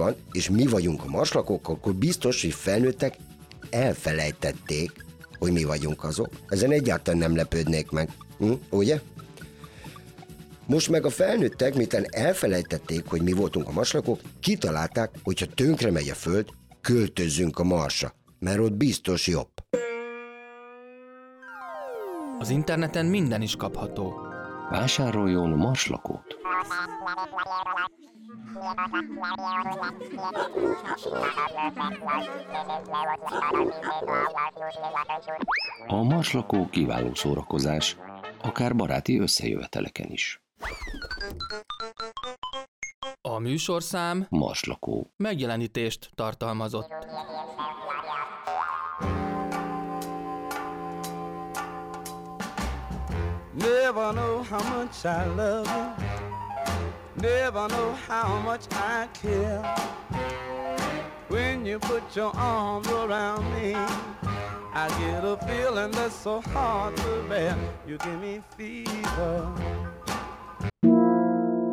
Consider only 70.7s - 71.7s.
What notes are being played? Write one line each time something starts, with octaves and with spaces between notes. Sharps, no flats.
F3 A#3 E4